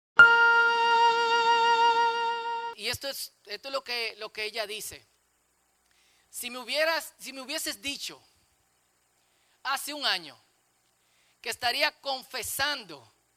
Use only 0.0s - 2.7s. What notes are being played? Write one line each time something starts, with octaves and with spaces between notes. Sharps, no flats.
A#4 A#5 F6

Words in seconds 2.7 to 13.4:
Y esto es, esto es lo, que, lo que ella dice. Si me, hubieras, si me hubieses dicho hace un año que estaría confesando